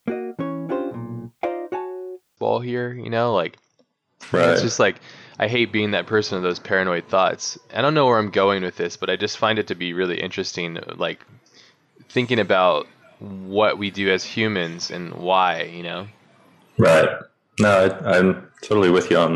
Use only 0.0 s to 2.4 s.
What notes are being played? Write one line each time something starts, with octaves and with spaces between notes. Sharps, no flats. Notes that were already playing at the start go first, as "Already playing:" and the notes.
A#3 F#4 D#5
E3 C#4 C#5
C#4 D4 F4 G4 C5
B1 A#2
D#4 F4 C5 D5 D#5 F5
F#4 C#5 G#5 A5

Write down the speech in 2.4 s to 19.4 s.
ball here? You know, like, right. it's just like I hate being that person of those paranoid thoughts. I don't know where I'm going with this, but I just find it to be really interesting, like thinking about what we do as humans and why, you know? Right. No, I, am totally with you on